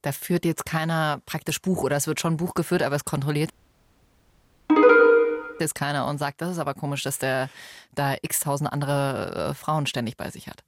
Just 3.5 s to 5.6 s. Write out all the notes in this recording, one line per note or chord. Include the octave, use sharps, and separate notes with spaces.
D#4
G#4
B4
A#4